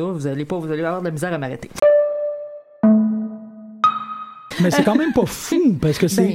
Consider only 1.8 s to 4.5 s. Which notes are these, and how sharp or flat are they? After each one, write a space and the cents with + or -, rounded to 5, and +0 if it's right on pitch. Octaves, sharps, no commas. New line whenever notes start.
D5 +5
A3 -20
D#6 +20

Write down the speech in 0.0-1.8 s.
Vous allez pas, vous allez avoir de la misère à m'arrêter.